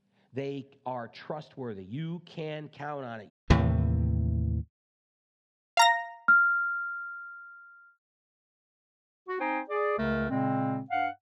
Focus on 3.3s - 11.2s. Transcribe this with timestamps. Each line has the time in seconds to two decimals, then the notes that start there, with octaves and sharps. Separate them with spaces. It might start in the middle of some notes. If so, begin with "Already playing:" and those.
3.50 D#2 A2 C3 E3
5.77 F5 A#5 A#6
6.28 F6
9.29 F#4
9.41 C4 D#4 C5 G5 G#5 A#5
9.70 G#4 D5
9.99 C#2 C#3 A3 A#4
10.30 A#2 C#3 G#3 C4
10.91 G2 F5 F#5